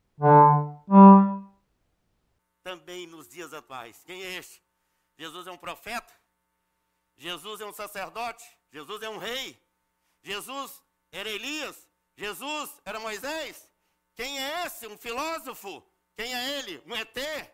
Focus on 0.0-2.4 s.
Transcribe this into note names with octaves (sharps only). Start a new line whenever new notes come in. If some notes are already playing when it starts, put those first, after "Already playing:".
D3
G3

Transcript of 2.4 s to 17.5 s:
também nos dias atuais. Quem é este? Jesus é um profeta? Jesus é um sacerdote? Jesus é um rei? Jesus era Elias? Jesus era Moisés? Quem é esse? Um filósofo? Quem é ele? Um ET?